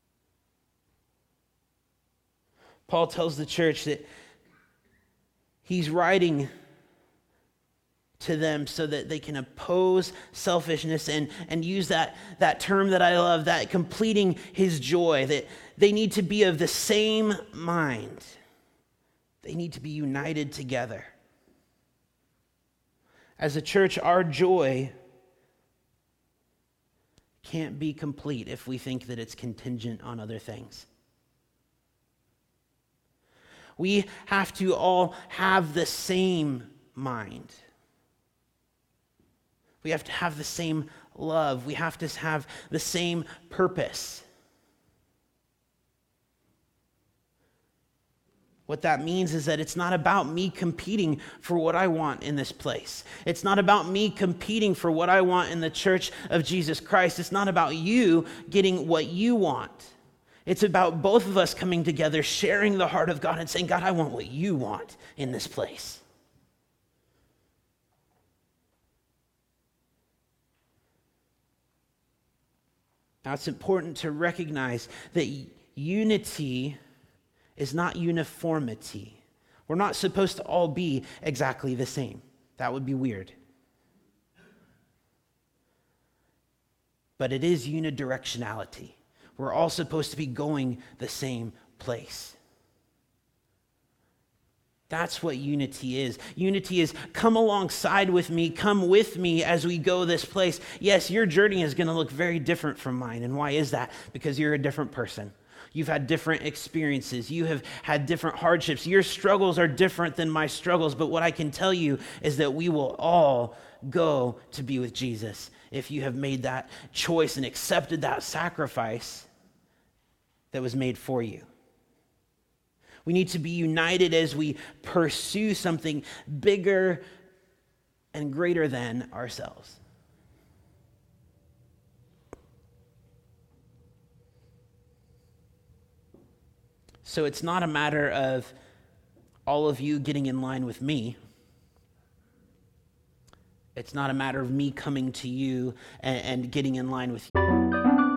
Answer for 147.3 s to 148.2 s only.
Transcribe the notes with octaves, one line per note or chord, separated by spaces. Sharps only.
F2 F#4 G4 D5 B5 A6
F#3 B3 E4
D5 D#6 G6
B3 C4 D4 D5
D6 F#6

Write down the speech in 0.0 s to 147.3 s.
Paul tells the church that he's writing to them so that they can oppose selfishness and, and use that, that term that I love, that completing his joy, that they need to be of the same mind. They need to be united together. As a church, our joy can't be complete if we think that it's contingent on other things. We have to all have the same mind. We have to have the same love. We have to have the same purpose. What that means is that it's not about me competing for what I want in this place. It's not about me competing for what I want in the church of Jesus Christ. It's not about you getting what you want. It's about both of us coming together, sharing the heart of God, and saying, God, I want what you want in this place. Now, it's important to recognize that unity is not uniformity. We're not supposed to all be exactly the same. That would be weird. But it is unidirectionality. We're all supposed to be going the same place. That's what unity is. Unity is come alongside with me, come with me as we go this place. Yes, your journey is going to look very different from mine. And why is that? Because you're a different person. You've had different experiences. You have had different hardships. Your struggles are different than my struggles. But what I can tell you is that we will all go to be with Jesus if you have made that choice and accepted that sacrifice that was made for you. We need to be united as we pursue something bigger and greater than ourselves. So it's not a matter of all of you getting in line with me. It's not a matter of me coming to you and, and, getting in line with